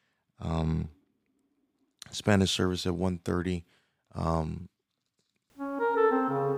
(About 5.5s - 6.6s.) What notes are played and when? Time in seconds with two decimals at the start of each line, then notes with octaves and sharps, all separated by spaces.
5.58 C#4
5.80 A#4
5.97 A4
6.11 C4
6.29 C#3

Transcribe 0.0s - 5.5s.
Um, Spanish service at 1.30. Um,